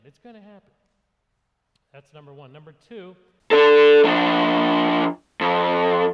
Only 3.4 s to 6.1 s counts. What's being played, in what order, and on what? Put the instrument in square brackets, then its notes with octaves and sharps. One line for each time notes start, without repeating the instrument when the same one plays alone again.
[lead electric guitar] A4 D5
F3 D4
F2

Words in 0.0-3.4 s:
It's going to happen. That's number one. Number two,